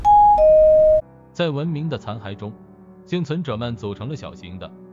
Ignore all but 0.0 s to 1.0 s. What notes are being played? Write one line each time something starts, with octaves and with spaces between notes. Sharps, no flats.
G#5
D#5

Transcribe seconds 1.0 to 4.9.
在文明的残骸中，幸存者们组成了小型的、